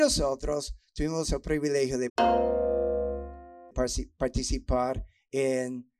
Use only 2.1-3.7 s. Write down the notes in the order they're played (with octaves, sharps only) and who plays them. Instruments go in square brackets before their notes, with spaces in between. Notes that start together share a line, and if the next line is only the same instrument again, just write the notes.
[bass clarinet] C#2 [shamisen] A#3 [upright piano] C4 F4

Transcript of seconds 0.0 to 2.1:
nosotros tuvimos el privilegio de